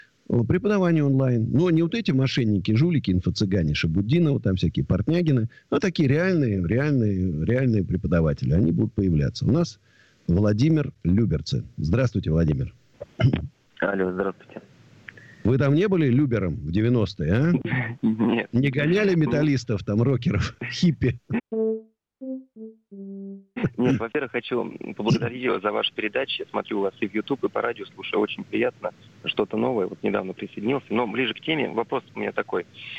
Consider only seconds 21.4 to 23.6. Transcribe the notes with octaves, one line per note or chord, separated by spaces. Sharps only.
A3
C4
A3
G3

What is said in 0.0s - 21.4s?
О, Преподавание онлайн. Но не вот эти мошенники, жулики, инфо-цыгане, Шабудинова, там всякие Портнягины, а такие реальные, реальные, реальные преподаватели. Они будут появляться. У нас Владимир Люберцы. Здравствуйте, Владимир. Алло, здравствуйте. Вы там не были Любером в 90-е, а? Нет. Не гоняли металлистов, там, рокеров, хиппи?